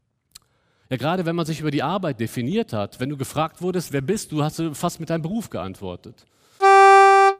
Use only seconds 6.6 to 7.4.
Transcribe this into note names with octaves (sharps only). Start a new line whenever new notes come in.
G4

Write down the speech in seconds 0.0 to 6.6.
Ja, gerade wenn man sich über die Arbeit definiert hat, wenn du gefragt wurdest, wer bist du, hast du fast mit deinem Beruf geantwortet.